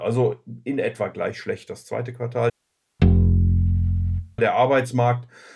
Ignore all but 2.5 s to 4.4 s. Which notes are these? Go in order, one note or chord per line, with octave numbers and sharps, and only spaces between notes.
F1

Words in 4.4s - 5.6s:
Der Arbeitsmarkt